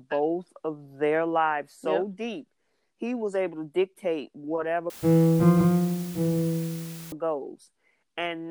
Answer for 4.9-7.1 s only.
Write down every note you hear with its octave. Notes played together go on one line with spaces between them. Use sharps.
E3
F3
E3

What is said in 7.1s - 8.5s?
goes and